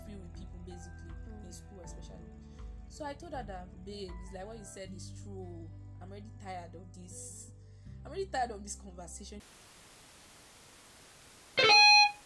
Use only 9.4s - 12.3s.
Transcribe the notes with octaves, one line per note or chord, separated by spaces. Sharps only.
C5
A4
G#5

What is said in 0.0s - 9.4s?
free with people basically in school especially. So i told her that babe it's like what you said is true. I'm already tired of this i'm already tired of this conversation.